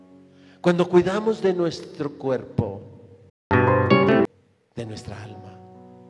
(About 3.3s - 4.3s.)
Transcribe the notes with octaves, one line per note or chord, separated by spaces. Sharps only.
G2 B2 A5 A#6
C5 C6
C#3 G3 C#4 C#5
A3 C4 E4 G4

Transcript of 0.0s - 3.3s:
cuando cuidamos de nuestro cuerpo,